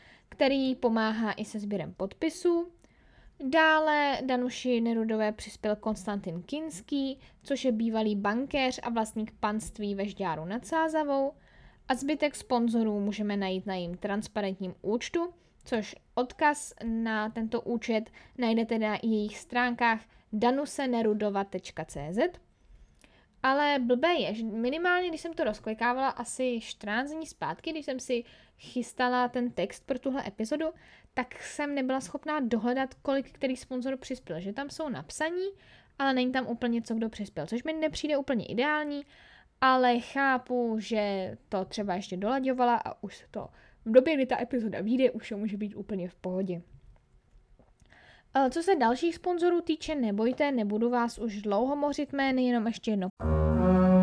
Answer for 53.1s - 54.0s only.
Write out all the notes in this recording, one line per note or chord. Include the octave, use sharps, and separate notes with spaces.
D#2
F#3